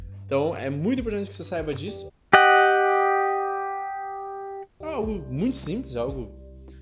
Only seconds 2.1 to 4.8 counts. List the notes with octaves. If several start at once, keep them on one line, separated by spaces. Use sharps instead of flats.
G4 D#5 F#5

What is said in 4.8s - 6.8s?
É algo muito simples, é algo